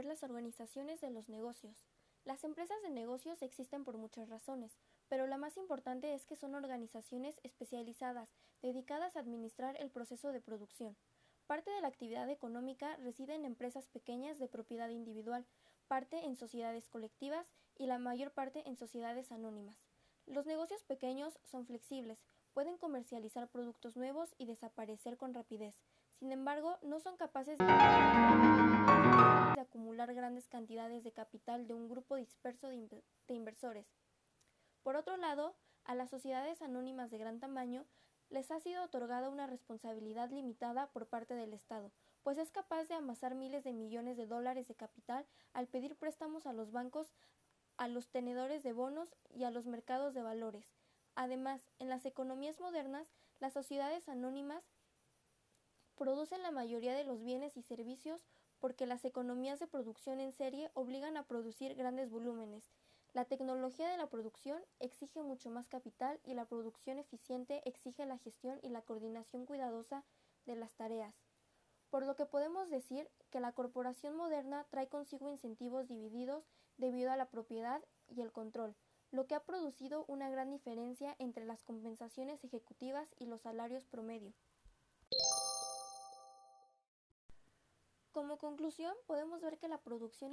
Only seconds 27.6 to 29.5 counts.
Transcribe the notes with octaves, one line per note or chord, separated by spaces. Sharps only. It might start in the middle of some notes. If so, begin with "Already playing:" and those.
Already playing: F#3
C#2 A#5
C#2 G#5
A#5
C#2
A#3
G#2
G#2
G#2
G#2
E2 C#6
B2
C#6
B2 D#6